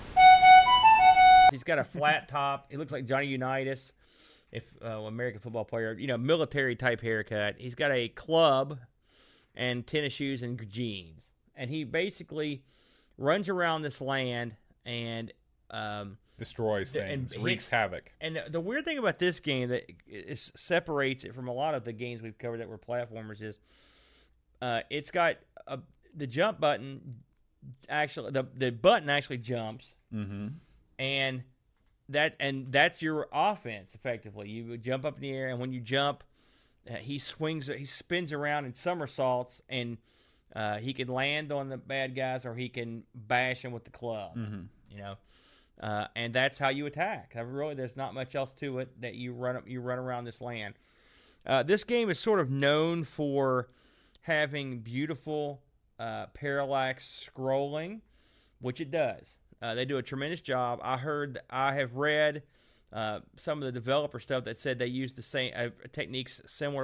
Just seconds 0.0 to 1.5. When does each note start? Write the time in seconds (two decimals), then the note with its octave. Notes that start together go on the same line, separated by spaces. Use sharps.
0.16 F#5
0.41 F#5
0.66 B5
0.83 A5
0.98 F#5
1.15 F#5